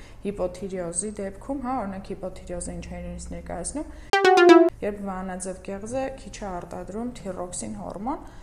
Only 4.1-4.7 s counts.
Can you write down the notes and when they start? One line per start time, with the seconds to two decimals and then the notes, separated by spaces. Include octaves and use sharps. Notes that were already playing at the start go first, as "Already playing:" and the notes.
4.13 G4
4.25 F#4
4.37 F4
4.49 E4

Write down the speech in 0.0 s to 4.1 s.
հիպոթիրեոզի դեպքում, հա, օրինակ հիպոթիրեոզը ինչ է ներկայացնում,